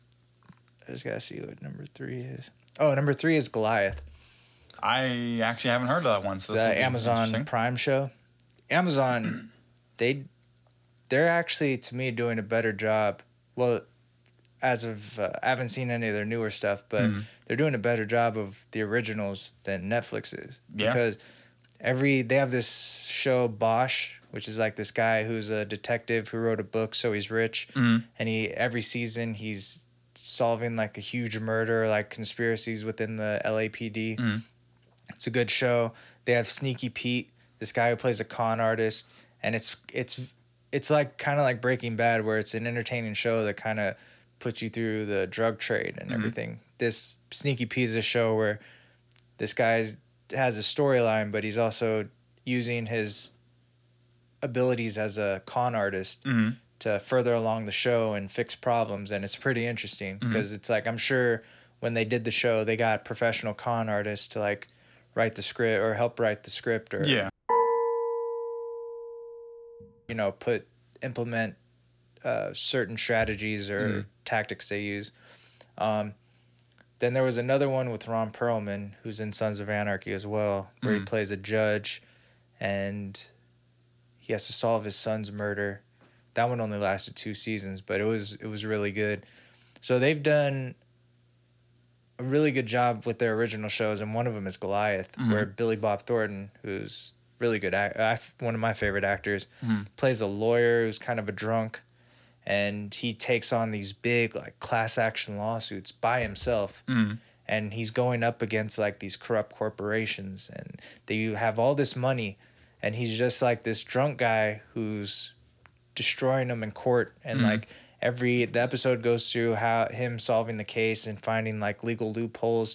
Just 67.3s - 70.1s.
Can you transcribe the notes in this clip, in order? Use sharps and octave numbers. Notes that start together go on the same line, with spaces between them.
A#4 A5 B5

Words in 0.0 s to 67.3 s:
I just gotta see what number three is. Oh, number three is Goliath. I actually haven't heard of that one. It's So an this Amazon. Prime show. Amazon, they, they're actually to me doing a better job. Well, as of uh, I haven't seen any of their newer stuff, but Mhm. they're doing a better job of the originals than Netflix is. Yeah. Because every they have this show Bosch, which is like this guy who's a detective who wrote a book, so he's rich, Mhm. and he every season he's solving like a huge murder, like conspiracies within the LAPD. Mhm. It's a good show. They have Sneaky Pete, this guy who plays a con artist, and it's it's it's like kind of like Breaking Bad, where it's an entertaining show that kind of puts you through the drug trade and Mhm. everything. This Sneaky Pete is a show where this guy has a storyline, but he's also using his abilities as a con artist Mhm. to further along the show and fix problems and it's pretty interesting because it's like I'm sure when they did the show they got professional con artists to like write the script or help write the script or Yeah.